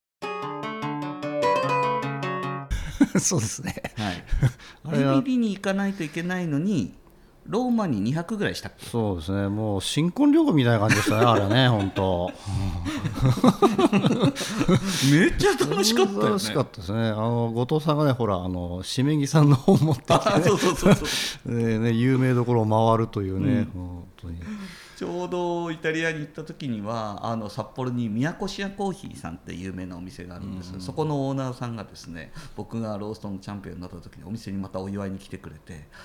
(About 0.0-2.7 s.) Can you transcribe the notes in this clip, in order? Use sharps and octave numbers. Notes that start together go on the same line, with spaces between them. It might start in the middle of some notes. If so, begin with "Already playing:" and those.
F#3 G#4
D3
A3
D3
F#3
D3
F#3 B4
C5
C#3
B4
A3
C#3
F#3
C#3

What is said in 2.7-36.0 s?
そうですね。はい。ビビリに行かないといけないのに、ローマに2泊ぐらいしたっけ？そうですね、もう新婚旅行みたいな感じでしたね、 あれね、本当。めっちゃ楽しかった、ね、楽しかったですね、あの後藤さんがね、ほら、あのしめぎさんの本持ってきて、ね、そうそうそうそうね、有名どころを回るというね、うん、本当に。ちょうどイタリアに行った時にはあの札幌に宮古シアコーヒーさんって有名なお店があるんです、うん、そこのオーナーさんがですね僕がローストのチャンピオンになった時にお店にまたお祝いに来てくれて